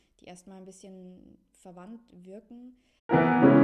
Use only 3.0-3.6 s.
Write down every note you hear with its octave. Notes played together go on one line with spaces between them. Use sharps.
E3 B3 E4 A#4
C#3 G#3 C#4 E4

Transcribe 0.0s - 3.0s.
die erstmal ein bisschen verwandt wirken.